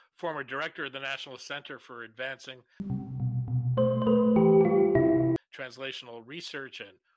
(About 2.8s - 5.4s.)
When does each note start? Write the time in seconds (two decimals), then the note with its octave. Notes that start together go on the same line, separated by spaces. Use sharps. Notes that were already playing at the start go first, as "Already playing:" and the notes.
Already playing: G3
2.90 C3
3.20 B2
3.48 B2
3.77 A3 C5
4.02 C5
4.07 A3 B4
4.36 E3 G4
4.61 G4
4.65 G3 F4
4.95 C3 E4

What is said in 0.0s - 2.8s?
former director of the national center for advancing